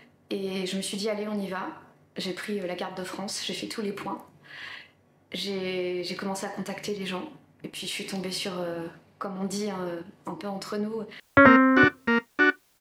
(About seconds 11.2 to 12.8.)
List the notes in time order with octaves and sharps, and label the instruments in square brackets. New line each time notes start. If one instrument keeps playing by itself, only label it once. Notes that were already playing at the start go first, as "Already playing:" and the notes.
[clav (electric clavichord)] C#4
[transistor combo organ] A#3 [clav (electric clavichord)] C4
[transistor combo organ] D4 F#4
A#3
D4 F#4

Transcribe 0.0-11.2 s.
Et je me suis dit, allez, on y va. J'ai pris euh, la carte de France, j'ai fait tous les points. J'ai commencé à contacter les gens. Et puis je suis tombée sur, euh, comme on dit un peu entre nous,